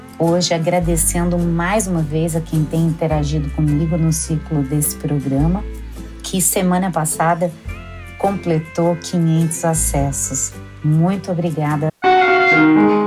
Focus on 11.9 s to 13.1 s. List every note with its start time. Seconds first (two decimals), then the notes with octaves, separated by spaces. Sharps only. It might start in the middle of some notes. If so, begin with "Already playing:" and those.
12.03 F#4 F#5
12.22 F5
12.28 F#4
12.39 F5
12.51 D#3
12.76 G#3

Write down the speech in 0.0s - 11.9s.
hoje agradecendo mais uma vez a quem tem interagido comigo no ciclo desse programa, que semana passada completou 500 acessos. Muito obrigada